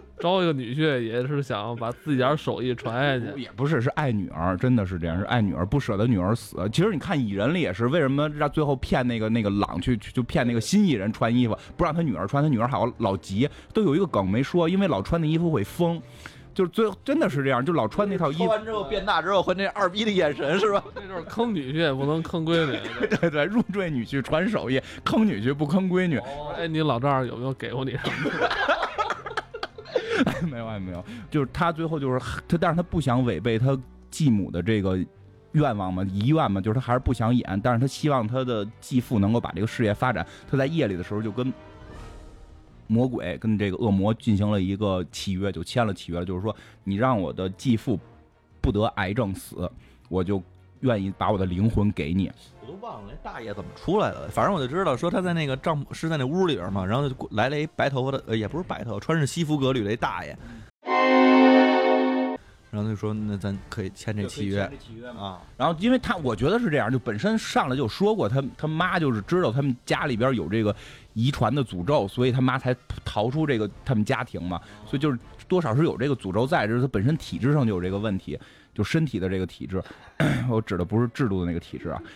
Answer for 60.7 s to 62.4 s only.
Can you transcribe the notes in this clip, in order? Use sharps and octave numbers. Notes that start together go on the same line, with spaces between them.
C4 D#4 F#4 A4 C6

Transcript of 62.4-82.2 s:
然后就说：“那咱可以签这契约，契约嘛。然后，因为他我觉得是这样，就本身上来就说过，他他妈就是知道他们家里边有这个遗传的诅咒，所以他妈才逃出这个他们家庭嘛。所以就是多少是有这个诅咒在，就是他本身体质上就有这个问题，就身体的这个体质。我指的不是制度的那个体质啊。